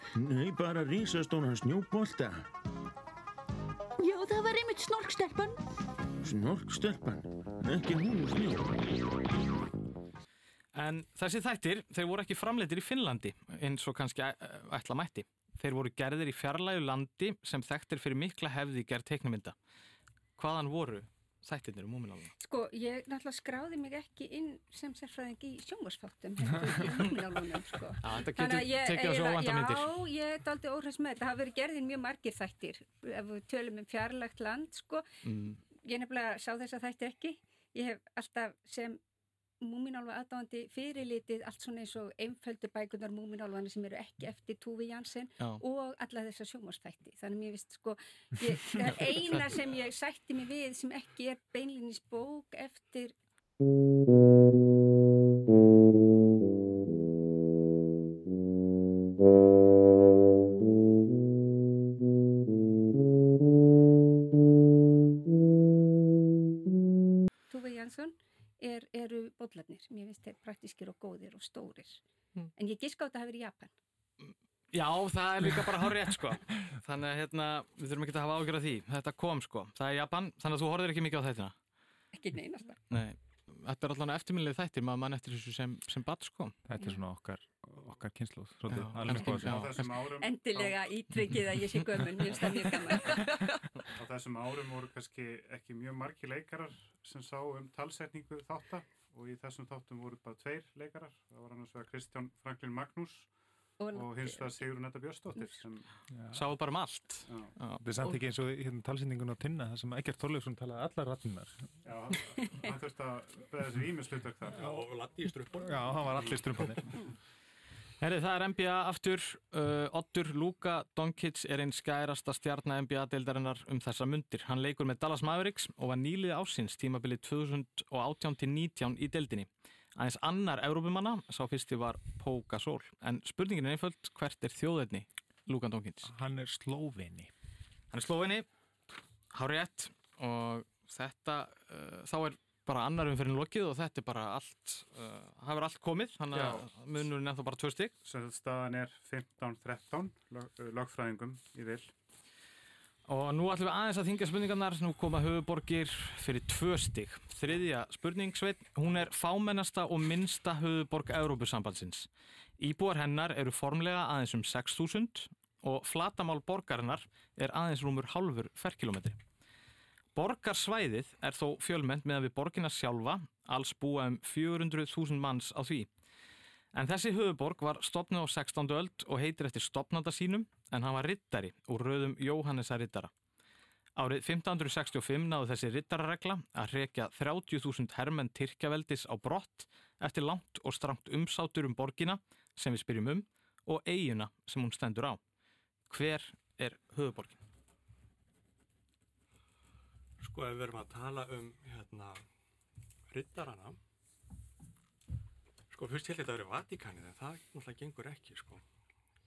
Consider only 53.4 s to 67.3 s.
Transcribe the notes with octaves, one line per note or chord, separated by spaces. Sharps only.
C#3
B2
B2
A2
A2
G2
E2
F#2
G2
A2
B2
B2
A2
C#3
D3
D3
E3
F#3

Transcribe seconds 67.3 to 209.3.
Túvi Jansson er, eru bóllarnir. Mér finnst þeir praktískir og góðir og stórir. Mm. En ég giska á þetta að hafa verið í Japan. Já, það er líka bara hár rétt sko. Þannig að hérna, við þurfum ekki að hafa ágjörð af því. Þetta kom sko. Það er Japan, þannig að þú horfir ekki mikið á þættina. Ekki neinasta. Nei, þetta er allavega eftirminnileg þættir, maður mann eftir þessu sem, sem bat sko. Þetta er svona okkar, okkar árum Endilega ítrykkið að ég sé ég finnst það mjög gaman. á þessum árum voru kannski ekki mjög margi leikarar sem sá um talsetningu þátta og í þessum þáttum voru bara tveir leikarar það var annars vegar Kristján Franklin Magnús Og, hins vegar Sigrun Netta Björnsdóttir sem Sáu bara um allt. er samt ekki eins og hérna talsendingun á Tinna það sem Egert Þorleifsson talaði allar rattinnar já, hann þurfti að beða sér ímislutverk þar Já, og landi í struppunum. Já, hann var allir strumpanir Herri, það er NBA aftur. Uh, Oddur Luka Doncic er einn skærasta stjarnar NBA-deildarinnar um þessa mundir. Hann leikur með Dallas Mavericks og var nýlið ásins tímabilið 2018-19 í deildinni. Aðeins annar Evrópumanna, sá fyrsti var Pau Gasol. En spurningin er einföld, hvert er þjóðirni Luka Doncic? Hann er slóvinni Hann er slóvinni, hárétt og þetta, uh, þá er bara annar umferðin lokið og þetta er bara allt, uh, hafur allt komið, munurinn er þá bara tvö stygg. staðan er 15-13 lög, lögfræðingum í vil Og nú ætlum við aðeins að þingja spurningarnar, nú koma höfuborgir fyrir tvö stig. Þriðja spurning, Sveit, hún er fámennasta og minnsta höfuborg Európusambandsins. Íbúar hennar eru formlega aðeins um 6.000 og flatamál borgarinnar er aðeins rúmur hálfur ferkilometri. Borgarsvæðið er þó fjölmennt meðan við borgina sjálfa, alls búa um 400.000 manns á því. En þessi höfuborg var stopnuð á 16. öld og heitir eftir stopnanda sínum en hann var rittari úr röðum Jóhannesa rittara. Árið 1565 náðu þessi rittararegla að rekja 30.000 hermenn Tyrkjaveldis á brott eftir langt og strangt umsátur um borgina sem við spyrjum um og eiguna sem hún stendur á. Hver er höfuborgin? Sko, ef við erum að tala um, hérna, riddarana, sko, fyrst held ég að vera Vatikanið, en það náttúrulega gengur ekki, sko.